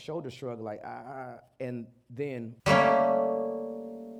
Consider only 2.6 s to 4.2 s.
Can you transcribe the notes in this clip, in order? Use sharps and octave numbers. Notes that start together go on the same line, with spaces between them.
G3 A3 A#3 C#4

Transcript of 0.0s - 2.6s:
shoulder shrugged, like, ah, and then,